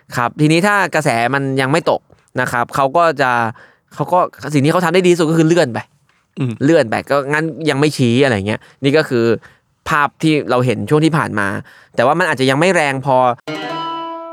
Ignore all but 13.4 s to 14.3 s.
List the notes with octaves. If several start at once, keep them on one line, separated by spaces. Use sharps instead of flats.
D#3
G3
B3
E4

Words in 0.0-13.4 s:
ครับ ทีนี้ถ้ากระแสมันยังไม่ตกนะครับเขาก็จะเขาก็สิ่งที่เขาทำได้ดีที่สุดก็คือเลื่อนไปอืมเลื่อนไปก็งั้นยังไม่ชี้อะไรเงี้ยนี่ก็คือภาพที่เราเห็นช่วงที่ผ่านมาแต่ว่ามันอาจจะยังไม่แรงพอ